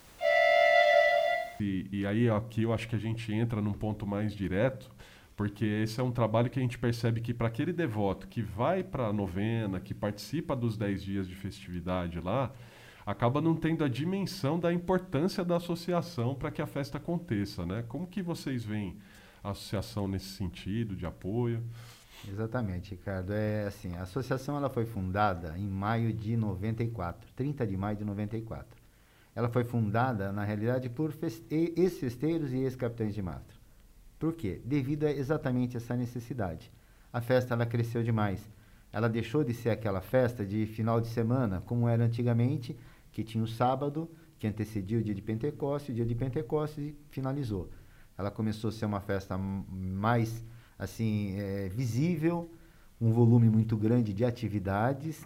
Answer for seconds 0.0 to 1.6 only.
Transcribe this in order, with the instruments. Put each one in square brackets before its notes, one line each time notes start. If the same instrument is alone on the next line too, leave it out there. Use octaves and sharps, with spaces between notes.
[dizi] D5 [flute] E5 [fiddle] F5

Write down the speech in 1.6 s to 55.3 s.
e, e aí aqui eu acho que a gente entra num ponto mais direto, porque esse é um trabalho que a gente percebe que para aquele devoto que vai para a novena, que participa dos 10 dias de festividade lá, acaba não tendo a dimensão da importância da associação para que a festa aconteça, né? Como que vocês veem a associação nesse sentido de apoio? Exatamente, Ricardo. É assim, a associação ela foi fundada em maio de 94, 30 de maio de 94. Ela foi fundada, na realidade, por ex-festeiros e ex-capitães de mastro. Por quê? Devido a exatamente essa necessidade. A festa ela cresceu demais. Ela deixou de ser aquela festa de final de semana, como era antigamente, que tinha o sábado, que antecedia o dia de Pentecostes, o dia de Pentecostes e finalizou. Ela começou a ser uma festa mais assim é, visível, um volume muito grande de atividades,